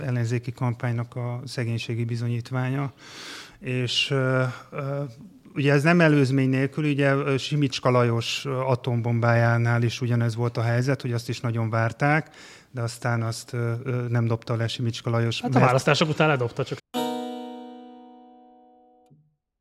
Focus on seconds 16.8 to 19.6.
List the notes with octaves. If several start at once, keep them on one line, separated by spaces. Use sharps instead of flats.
B3 D#4 A#4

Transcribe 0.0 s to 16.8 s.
ellenzéki kampánynak a szegénységi bizonyítványa. És ugye ez nem előzmény nélkül, ugye Simicska Lajos atombombájánál is ugyanez volt a helyzet, hogy azt is nagyon várták, de aztán azt nem dobta le Simicska Lajos. Hát a mert... választások után ledobta, csak